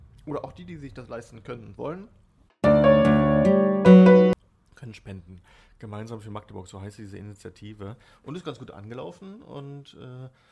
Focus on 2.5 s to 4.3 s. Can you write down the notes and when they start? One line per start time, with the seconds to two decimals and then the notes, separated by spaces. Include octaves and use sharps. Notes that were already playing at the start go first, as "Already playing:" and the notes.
2.64 D2 D5
2.84 C#5
3.05 D2
3.45 G3
3.85 F#3 B4
4.06 B4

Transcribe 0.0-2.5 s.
Oder auch die, die sich das leisten können wollen,